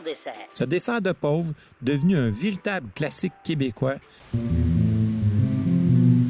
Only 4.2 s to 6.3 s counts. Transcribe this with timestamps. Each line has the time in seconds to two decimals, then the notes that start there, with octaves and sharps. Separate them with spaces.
4.34 A#2
4.50 E2
4.75 A2
5.22 G#2
5.38 C3
5.65 F3
5.88 B2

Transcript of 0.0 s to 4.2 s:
dessert. Ce dessert de pauvre, devenu un véritable classique québécois,